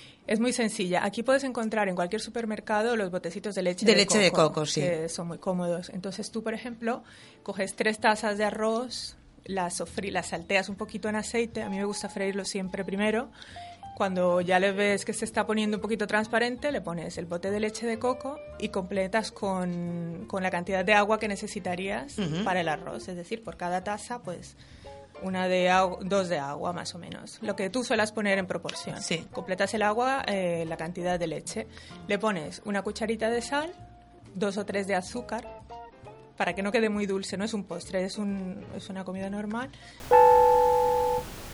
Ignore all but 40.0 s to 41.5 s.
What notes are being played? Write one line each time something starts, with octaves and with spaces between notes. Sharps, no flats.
B4 G#5 A5